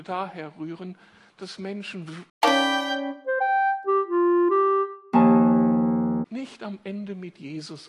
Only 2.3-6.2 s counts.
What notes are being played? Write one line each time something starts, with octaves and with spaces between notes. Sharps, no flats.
D#3 C#4 C#5 D5 F5 G5 A5 B5
C5
G5
G4
F4
G4
D#2 F3 G#5 A5